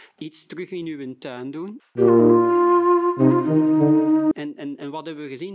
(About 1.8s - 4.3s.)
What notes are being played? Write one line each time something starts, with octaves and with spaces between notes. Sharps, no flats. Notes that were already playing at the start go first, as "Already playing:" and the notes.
A#2 G4
F4
D#4
F4
C3 D#4
F4
D#4
D#3
D3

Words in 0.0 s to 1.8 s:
Iets terug in uw tuin doen.